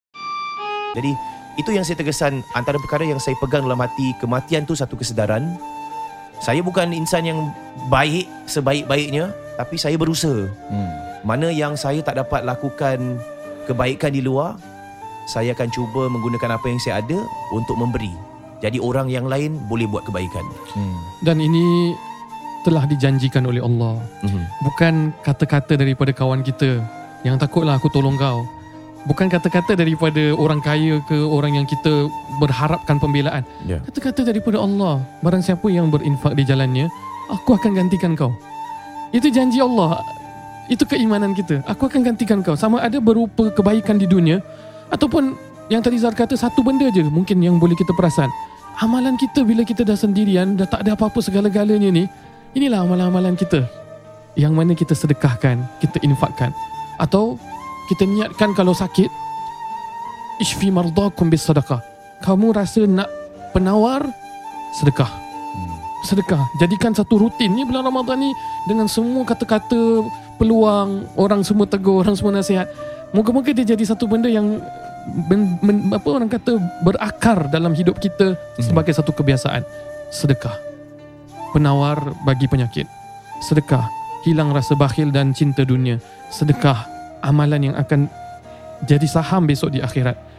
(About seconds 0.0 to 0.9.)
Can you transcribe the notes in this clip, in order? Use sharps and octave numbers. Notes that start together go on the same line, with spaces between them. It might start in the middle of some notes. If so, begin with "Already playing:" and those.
D6
G#4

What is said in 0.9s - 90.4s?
Jadi itu yang saya terkesan antara perkara yang saya pegang dalam hati kematian tu satu kesedaran. Saya bukan insan yang baik sebaik-baiknya tapi saya berusaha. Hmm. Mana yang saya tak dapat lakukan kebaikan di luar, saya akan cuba menggunakan apa yang saya ada untuk memberi. Jadi orang yang lain boleh buat kebaikan. Hmm. Dan ini telah dijanjikan oleh Allah. Mhm. Bukan kata-kata daripada kawan kita yang takutlah aku tolong kau. Bukan kata-kata daripada orang kaya ke orang yang kita berharapkan pembelaan. Ya. Kata-kata daripada Allah. Barang siapa yang berinfak di jalannya, aku akan gantikan kau. Itu janji Allah. Itu keimanan kita. Aku akan gantikan kau. Sama ada berupa kebaikan di dunia ataupun yang tadi Zar kata satu benda je mungkin yang boleh kita perasan. Amalan kita bila kita dah sendirian, dah tak ada apa-apa segala-galanya ni, inilah amalan-amalan kita. Yang mana kita sedekahkan, kita infakkan. Atau kita niatkan kalau sakit, ishfi mardakum bis sedekah. Kamu rasa nak penawar, sedekah. Sedekah. Jadikan satu rutin ni bulan Ramadan ni dengan semua kata-kata peluang, orang semua tegur, orang semua nasihat. Moga-moga dia jadi satu benda yang men, men, apa orang kata berakar dalam hidup kita sebagai satu kebiasaan. Sedekah. Penawar bagi penyakit. Sedekah. Hilang rasa bakhil dan cinta dunia. Sedekah. Amalan yang akan jadi saham besok di akhirat.